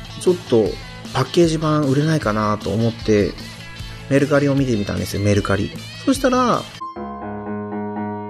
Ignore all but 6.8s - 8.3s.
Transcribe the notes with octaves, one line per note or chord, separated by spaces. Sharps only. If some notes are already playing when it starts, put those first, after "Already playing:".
Already playing: C6
C#2
G#2
G#2
G#2
G#2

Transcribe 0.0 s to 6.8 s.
ちょっとパッケージ版売れないかなと思って、メルカリを見てみたんですよ、メルカリ。そしたら、